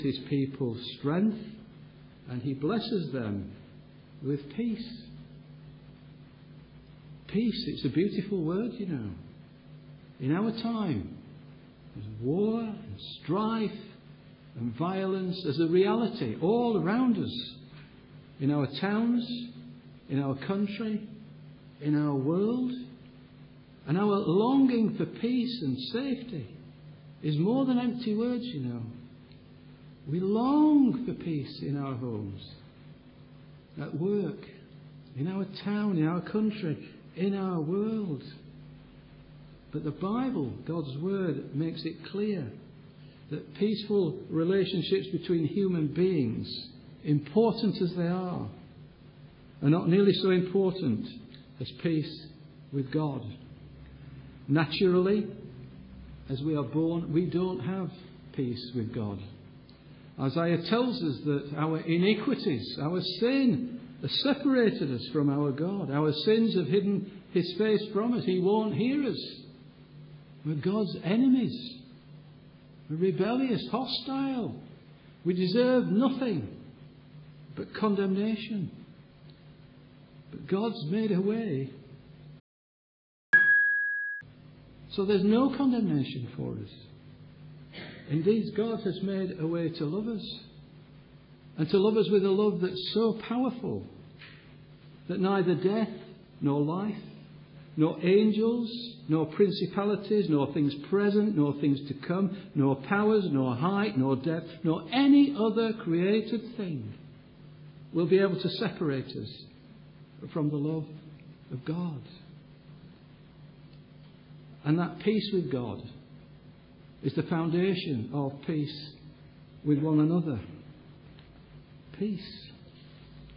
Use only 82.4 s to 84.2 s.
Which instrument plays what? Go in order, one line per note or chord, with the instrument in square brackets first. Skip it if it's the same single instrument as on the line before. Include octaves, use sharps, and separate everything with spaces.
[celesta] G#6